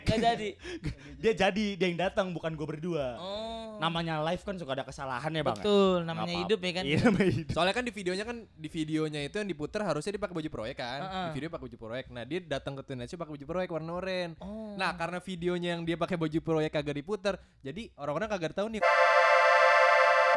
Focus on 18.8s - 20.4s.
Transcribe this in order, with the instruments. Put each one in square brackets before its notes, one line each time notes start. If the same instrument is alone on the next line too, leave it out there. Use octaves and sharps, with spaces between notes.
[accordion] C5 D5 E5 F5 A5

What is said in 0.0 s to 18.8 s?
Gak jadi. dia jadi, dia yang datang bukan gue berdua. Oh. Namanya live kan suka ada kesalahan ya, Bang. Betul, Nggak namanya hidup ya kan. Iya, namanya hidup. Soalnya kan di videonya kan di videonya itu yang diputer harusnya dia pakai baju proyek kan. Heeh. Di video pakai baju proyek. Nah, dia datang ke Show pakai baju proyek warna oranye. Oh. Nah, karena videonya yang dia pakai baju proyek kagak diputer, jadi orang-orang kagak tahu nih